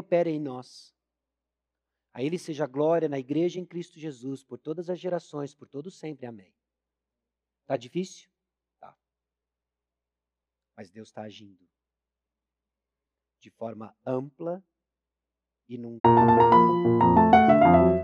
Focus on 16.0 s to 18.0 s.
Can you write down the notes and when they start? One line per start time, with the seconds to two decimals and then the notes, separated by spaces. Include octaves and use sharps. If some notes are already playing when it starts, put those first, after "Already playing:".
16.04 A#2 A#5
16.17 A5
16.21 A#2
16.28 A5
16.37 A#3 A#5
16.52 F3 B5
16.69 F3
16.85 A#2
17.01 F2 A#5
17.16 A3 A5
17.33 A3 F#5
17.48 D3 E5
17.61 F2 F5
17.74 E5
17.80 F#3